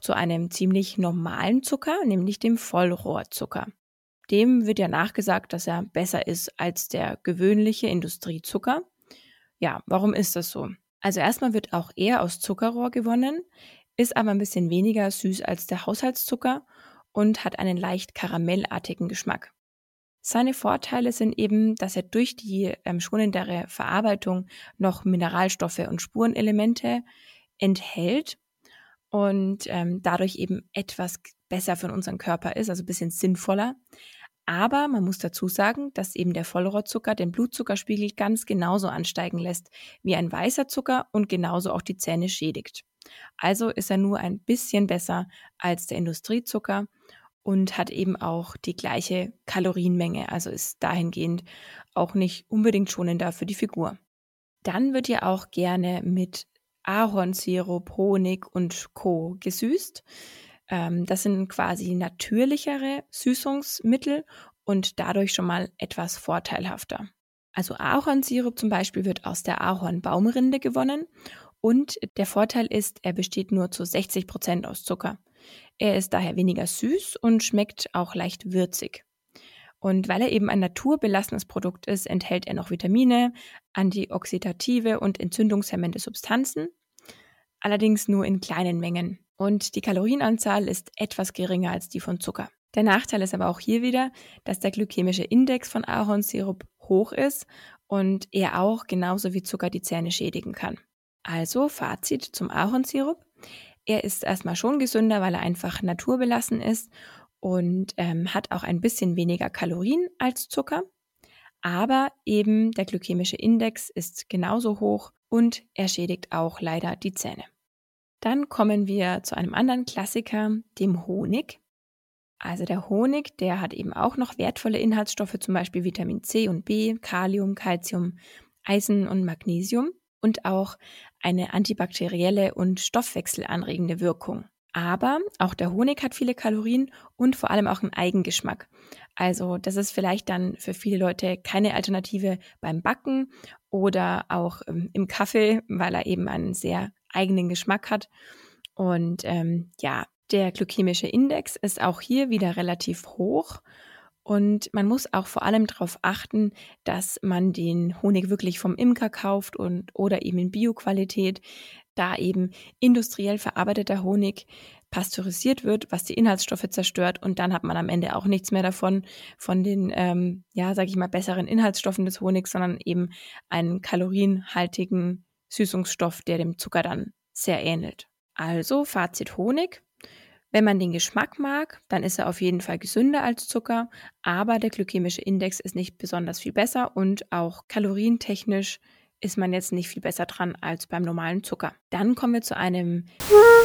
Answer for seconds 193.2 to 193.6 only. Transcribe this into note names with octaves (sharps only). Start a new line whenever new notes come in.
G#4
A#4